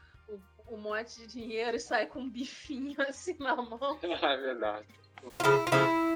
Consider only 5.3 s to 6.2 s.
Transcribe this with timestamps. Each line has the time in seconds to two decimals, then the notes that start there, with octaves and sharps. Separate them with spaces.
5.40 F4
5.44 C#3 F3 A3 E4
5.67 F4
5.72 C#3 F3 A3 E4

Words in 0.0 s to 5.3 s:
um, um, monte de dinheiro e sair com um bifinho assim na mão. é verdade.